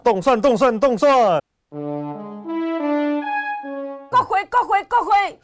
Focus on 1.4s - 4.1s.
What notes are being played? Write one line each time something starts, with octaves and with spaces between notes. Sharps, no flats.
D3
G#3
E4
D4
G#5
C#4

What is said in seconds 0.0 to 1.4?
动算，动算，动算。